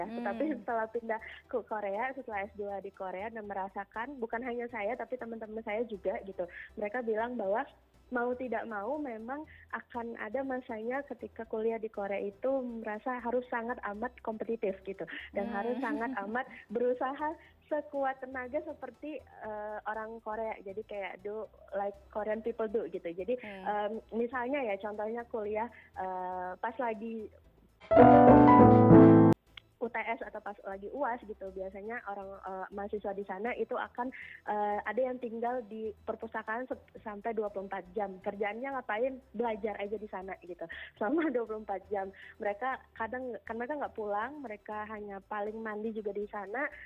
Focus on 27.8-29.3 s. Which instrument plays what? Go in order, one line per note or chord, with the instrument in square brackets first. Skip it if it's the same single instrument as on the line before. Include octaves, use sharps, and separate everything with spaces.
[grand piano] E5
B2 B3 D4 F5
D5
B2 A3 D4 C5
B5
A2 G3 B3
A2 E3 A3 C4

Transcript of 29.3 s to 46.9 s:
UTS atau pas lagi UAS gitu. Biasanya orang uh, mahasiswa di sana itu akan uh, ada yang tinggal di perpustakaan sampai 24 jam. Kerjaannya ngapain? Belajar aja di sana gitu. Selama 24 jam. Mereka kadang kan mereka nggak pulang mereka hanya paling mandi juga di sana